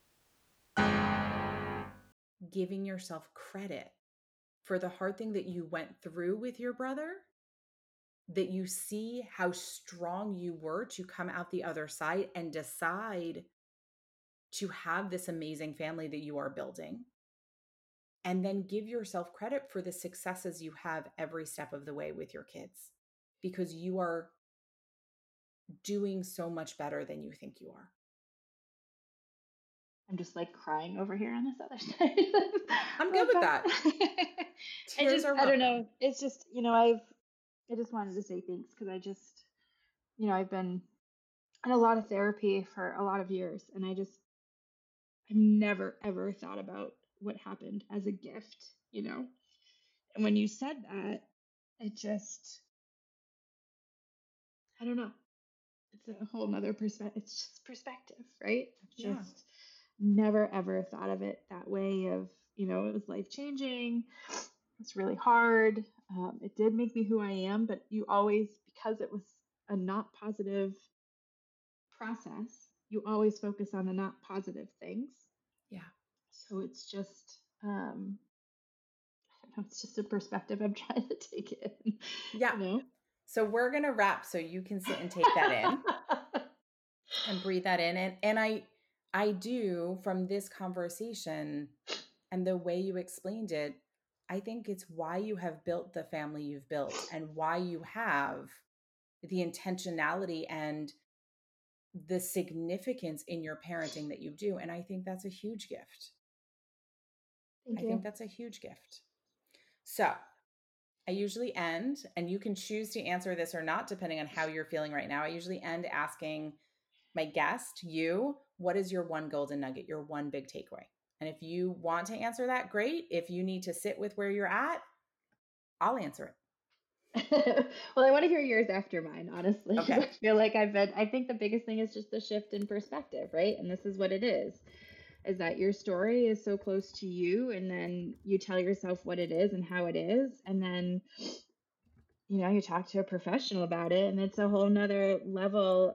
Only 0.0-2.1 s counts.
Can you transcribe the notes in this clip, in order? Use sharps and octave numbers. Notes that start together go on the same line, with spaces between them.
G1 F2 G#3 G5 F#6